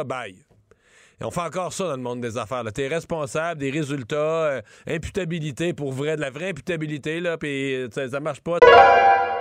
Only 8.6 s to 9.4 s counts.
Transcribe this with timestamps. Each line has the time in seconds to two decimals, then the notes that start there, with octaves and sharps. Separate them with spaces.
8.62 B4
8.67 C#5
8.72 F5
8.78 G5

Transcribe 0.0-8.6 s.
bye. Et on fait encore ça dans le monde des affaires. Tu es responsable des résultats, euh, imputabilité pour vrai, de la vraie imputabilité, là, puis ça, ça marche pas,